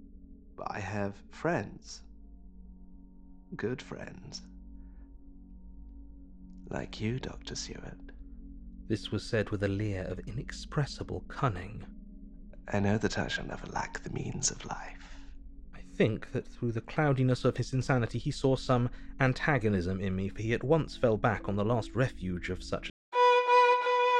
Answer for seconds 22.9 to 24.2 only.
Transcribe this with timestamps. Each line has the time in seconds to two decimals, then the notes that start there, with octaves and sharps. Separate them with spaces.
23.14 B4
23.48 B4
23.83 B4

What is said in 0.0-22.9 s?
But I have friends. Good friends. Like you, Dr. Seward. This was said with a leer of inexpressible cunning. I know that I shall never lack the means of life. Think that through the cloudiness of his insanity he saw some antagonism in me, for he at once fell back on the last refuge of such